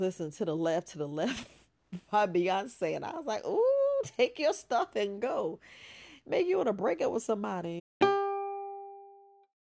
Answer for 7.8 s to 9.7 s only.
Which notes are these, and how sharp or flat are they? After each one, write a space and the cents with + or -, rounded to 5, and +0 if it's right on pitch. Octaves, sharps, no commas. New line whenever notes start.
G4 +25